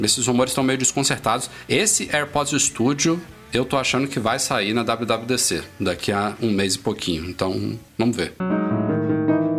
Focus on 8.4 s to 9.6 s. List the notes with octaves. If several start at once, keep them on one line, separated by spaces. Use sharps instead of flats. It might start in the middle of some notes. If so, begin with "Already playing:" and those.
Already playing: F#3
G#3 D#4
A2
D#3
D#3
E3 D#4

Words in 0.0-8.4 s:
Esses rumores estão meio desconcertados. Esse AirPods Studio eu tô achando que vai sair na WWDC daqui a um mês e pouquinho. Então, vamos ver.